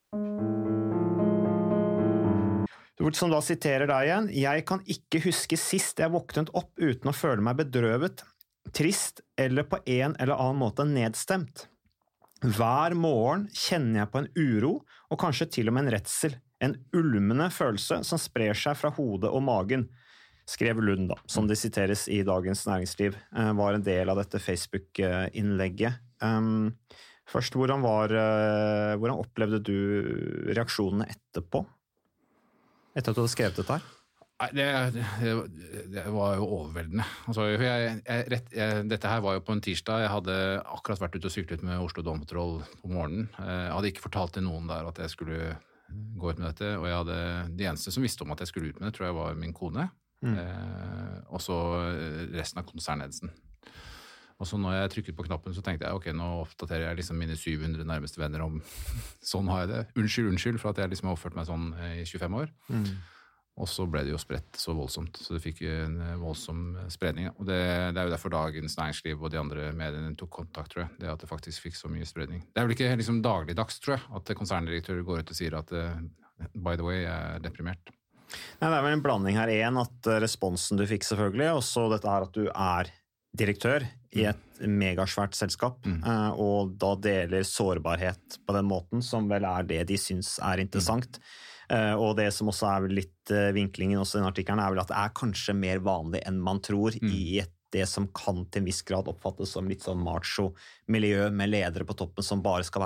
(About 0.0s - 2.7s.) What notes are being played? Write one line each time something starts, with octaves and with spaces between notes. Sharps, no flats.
G#3
A2
A2
F3
G#3
F3
G#3
A2
G2